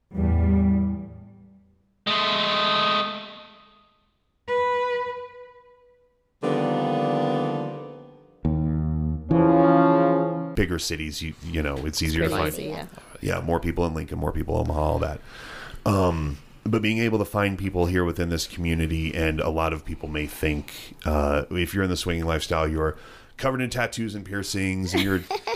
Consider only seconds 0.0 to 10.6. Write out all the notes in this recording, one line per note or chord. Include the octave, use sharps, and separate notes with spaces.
E2 A2 G3
G#3 A3
B4
D3 D#3 F3 G3 A#3 B3
D#2
C#3 E3 F3 C#4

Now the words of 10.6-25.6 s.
bigger cities, you you know, it's easier to find. Crazy, yeah. Yeah, more people in Lincoln, more people in Omaha, all that. Um, but being able to find people here within this community, and a lot of people may think uh, if you're in the swinging lifestyle, you're covered in tattoos and piercings, and you're a